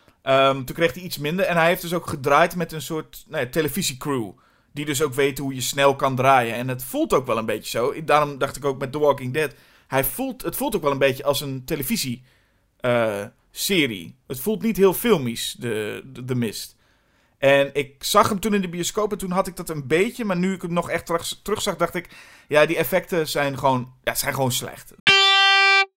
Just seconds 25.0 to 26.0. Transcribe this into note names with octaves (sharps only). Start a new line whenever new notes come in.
G4